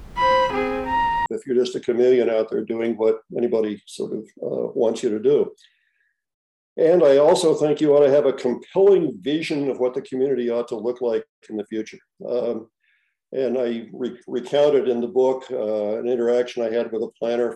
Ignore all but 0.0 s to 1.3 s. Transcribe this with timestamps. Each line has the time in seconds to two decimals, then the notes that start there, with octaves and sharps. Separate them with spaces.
0.18 C5 B5
0.53 C4 G#4
0.87 A#5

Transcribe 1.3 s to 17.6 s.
If you're just a chameleon out there doing what anybody sort of uh, wants you to do. And I also think you ought to have a compelling vision of what the community ought to look like in the future. Um, and I re- recounted in the book uh, an interaction I had with a planner